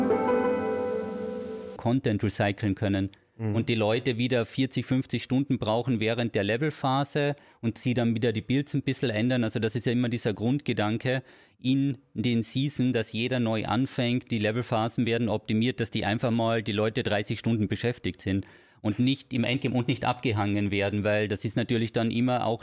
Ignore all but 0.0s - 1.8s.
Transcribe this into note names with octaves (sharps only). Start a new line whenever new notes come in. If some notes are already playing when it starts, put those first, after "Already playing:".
Already playing: G3 A3 B3 C4
A4
B4
B4